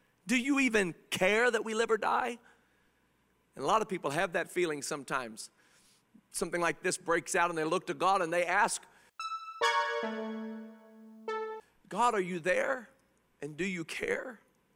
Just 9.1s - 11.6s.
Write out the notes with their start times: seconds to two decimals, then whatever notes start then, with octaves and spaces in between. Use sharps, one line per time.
9.19 E6
9.61 A#4 D5 A#5 C#6 F#6 G#6
10.03 A3
11.28 A4